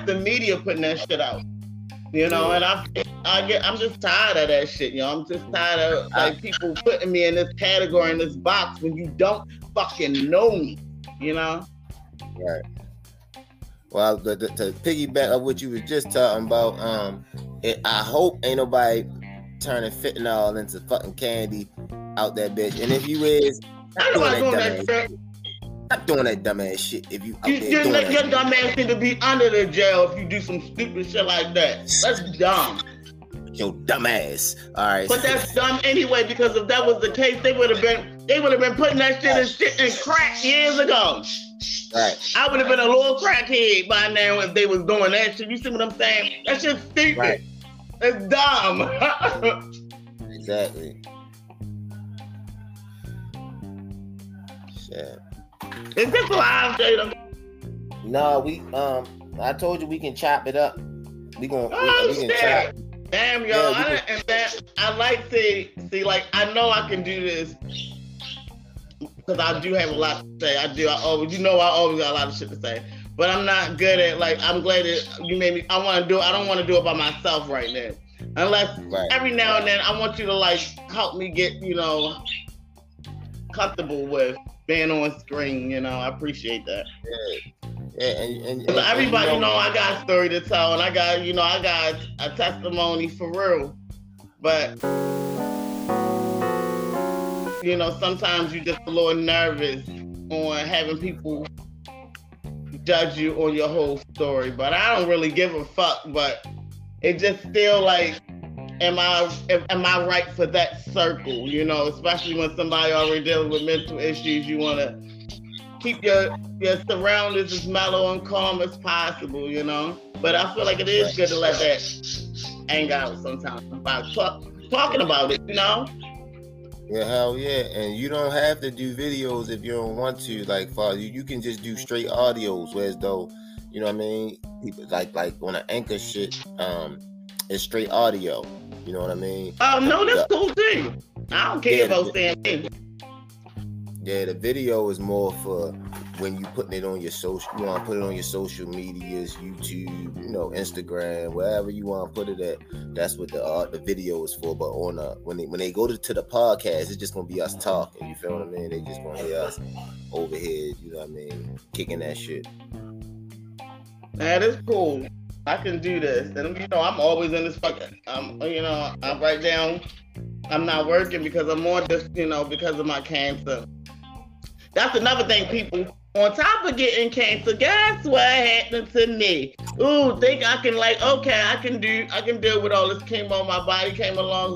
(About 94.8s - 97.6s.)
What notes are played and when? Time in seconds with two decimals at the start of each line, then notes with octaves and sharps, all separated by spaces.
94.83 C#3 F#3 C#4 G#4 B4
95.36 G#3 B3 D4
95.89 A2 F#3 B3 F#4
96.41 F3 B3 F#4 A4
96.93 F#3 C#4 F4
97.46 B4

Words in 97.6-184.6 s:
you know, sometimes you're just a little nervous on having people judge you on your whole story, but I don't really give a fuck. But it just feel like, am I am I right for that circle? You know, especially when somebody already dealing with mental issues, you want to keep your your surroundings as mellow and calm as possible. You know, but I feel like it is good to let that anger out sometimes about talk, talking about it. You know. Yeah, hell yeah. And you don't have to do videos if you don't want to. Like, father, you, you can just do straight audios, whereas though, you know what I mean? People like like on an anchor shit, um, it's straight audio. You know what I mean? Oh no, that's cool too. I don't care yeah, about saying Yeah, the video is more for when you putting it on your social, you want to put it on your social medias, YouTube, you know, Instagram, wherever you want to put it at. That's what the uh, the video is for. But on uh, when they when they go to, to the podcast, it's just gonna be us talking. You feel what I mean? They just gonna hear us overhead. You know what I mean? Kicking that shit. That is cool. I can do this, and you know, I'm always in this fucking. Um, you know, I write down. I'm not working because I'm more just, you know, because of my cancer. That's another thing people on top of getting cancer, guess what happened to me? Ooh, think I can like, okay, I can do, I can deal with all this chemo. My body came a long